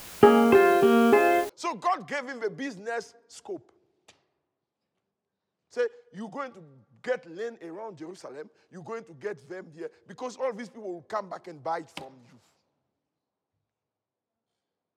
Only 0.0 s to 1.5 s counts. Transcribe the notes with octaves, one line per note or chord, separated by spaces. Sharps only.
A#3 G#4
F4 G4 C5
A#3 G4
F4 G#4 C5